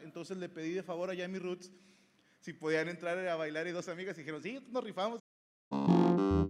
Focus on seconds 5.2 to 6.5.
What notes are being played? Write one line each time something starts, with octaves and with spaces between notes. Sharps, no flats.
C#2
F#1 F3
G2
E2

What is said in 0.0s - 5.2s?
Entonces le pedí de favor a Jamie Roots si podían entrar a bailar y dos amigas dijeron, sí, nos rifamos.